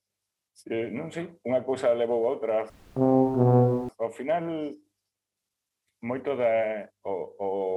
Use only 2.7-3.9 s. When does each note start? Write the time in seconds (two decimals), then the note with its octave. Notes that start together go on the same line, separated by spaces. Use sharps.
2.97 C3
3.35 B2